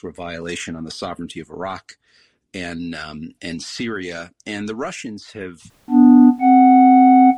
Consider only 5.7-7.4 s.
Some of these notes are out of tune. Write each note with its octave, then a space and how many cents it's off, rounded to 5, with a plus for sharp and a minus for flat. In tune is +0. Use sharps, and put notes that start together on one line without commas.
B3 +5 D4 +0
C4 +0 F#5 +0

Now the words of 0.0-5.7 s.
were a violation on the sovereignty of Iraq and um, and Syria. And the Russians have